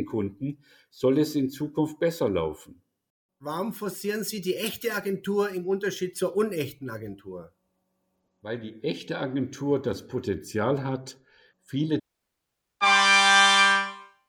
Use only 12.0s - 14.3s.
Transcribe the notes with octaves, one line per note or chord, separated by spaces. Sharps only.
G3 G5 C6 D6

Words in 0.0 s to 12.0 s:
Kunden soll es in Zukunft besser laufen. Warum forcieren Sie die echte Agentur im Unterschied zur unechten Agentur? Weil die echte Agentur das Potenzial hat, viele